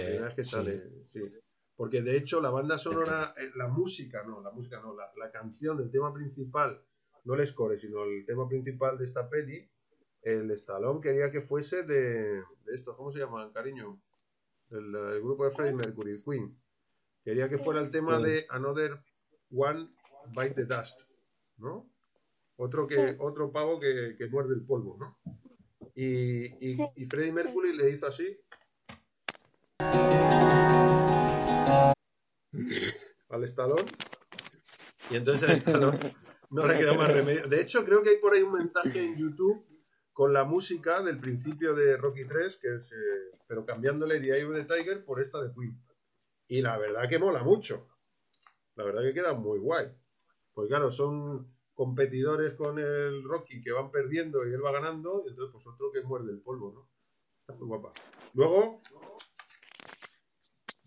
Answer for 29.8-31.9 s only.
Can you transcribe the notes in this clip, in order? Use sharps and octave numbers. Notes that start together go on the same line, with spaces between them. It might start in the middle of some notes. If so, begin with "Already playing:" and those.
Already playing: D#3 D#4 F#4 C#5
F#3 B3
D#3 B4
G#4
F#3 B3 D#4
F#4
D#3 D#4
F#3 B3
D#3
G#3 B3
D#3
G#3 B3
C#3 C#4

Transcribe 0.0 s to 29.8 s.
La primera vez que sale, sí. Porque de hecho la banda sonora, eh, la música, no, la música no, la, la canción del tema principal, no el score, sino el tema principal de esta peli, el Stallone quería que fuese de, de esto, ¿cómo se llama, cariño? El, el grupo de Freddie Mercury, Queen. Quería que fuera el tema de Another One Bite the Dust, ¿no? Otro, que, otro pavo que, muerde el polvo, ¿no? Y, y, Freddie Mercury le hizo así